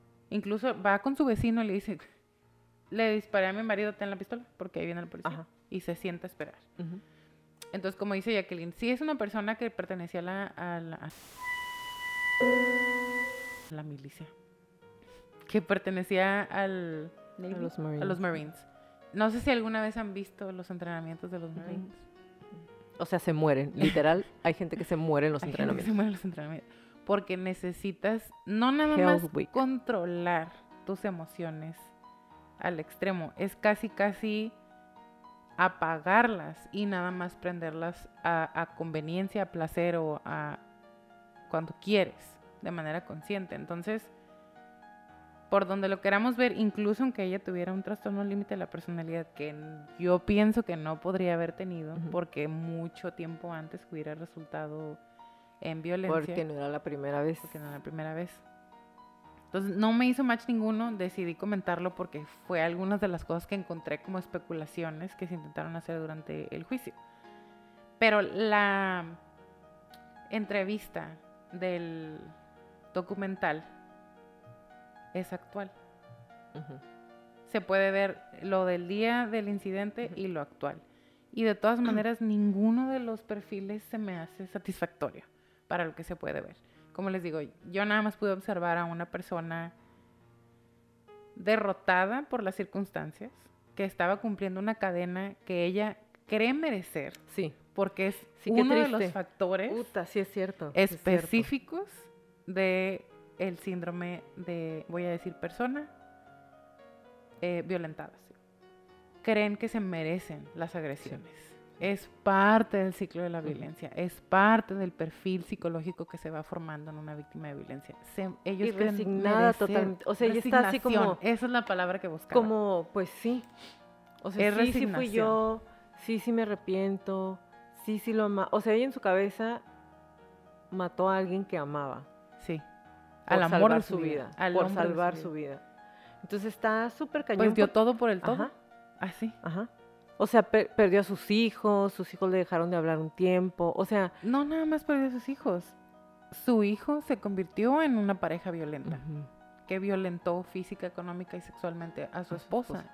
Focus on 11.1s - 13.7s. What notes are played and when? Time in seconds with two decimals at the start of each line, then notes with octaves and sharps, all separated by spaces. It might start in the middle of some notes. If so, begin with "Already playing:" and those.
11.38 B5
12.40 B3 C4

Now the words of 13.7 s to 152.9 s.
la milicia, que pertenecía al, A los a Marines. los Marines. No sé si alguna vez han visto los entrenamientos de los Marines. O sea, se mueren. Literal, hay gente que se muere en los Hay gente que se entrenamientos. muere en los entrenamientos. Porque necesitas no nada Hell's más Week. controlar tus emociones al extremo, es casi casi apagarlas y nada más prenderlas a, a conveniencia, a placer o a cuando quieres, de manera consciente. Entonces, por donde lo queramos ver, incluso aunque ella tuviera un trastorno límite de la personalidad que yo pienso que no podría haber tenido, porque mucho tiempo antes hubiera resultado en violencia, Porque no era la primera vez. porque no era la primera vez. Entonces no me hizo match ninguno, decidí comentarlo porque fue algunas de las cosas que encontré como especulaciones que se intentaron hacer durante el juicio. Pero la entrevista del documental es actual. Se puede ver lo del día del incidente y lo actual. Y de todas maneras, ninguno de los perfiles se me hace satisfactorio para lo que se puede ver. Como les digo, yo nada más pude observar a una persona derrotada por las circunstancias, que estaba cumpliendo una cadena que ella cree merecer, Sí. porque es Sí, uno de los factores Puta, sí es cierto. sí es cierto. específicos de el síndrome de, voy a decir, persona eh, violentadas. Creen que se merecen las agresiones. Es parte del ciclo de la violencia, es parte del perfil psicológico que se va formando en una víctima de violencia. Se- ellos Y creen resignada totalmente. O sea, ella está así como- Esa es la palabra que buscaba. Como, pues sí. O sea, Es sí, sí fui yo. Sí, sí me arrepiento. Sí, sí lo ama. O sea, ella en su cabeza mató a alguien que amaba. Sí. Al amor salvar de su vida. por salvar su vida. Entonces está súper cañón. Pues dio por- todo por el todo. Ajá. Así. Ajá. O sea, per- perdió a sus hijos, sus hijos le dejaron de hablar un tiempo. O sea, No nada más perdió a sus hijos. Su hijo se convirtió en una pareja violenta, ujú, que violentó física, económica y sexualmente a su A su esposa, esposa.